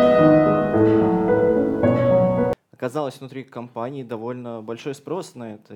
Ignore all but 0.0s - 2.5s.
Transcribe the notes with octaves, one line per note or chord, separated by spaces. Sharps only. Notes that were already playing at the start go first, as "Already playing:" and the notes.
Already playing: G#3 B3 D#5 E5
D#3
G#3
A2
F#3
A2 B4
C#4
B2 C#5
F#3
B3 B4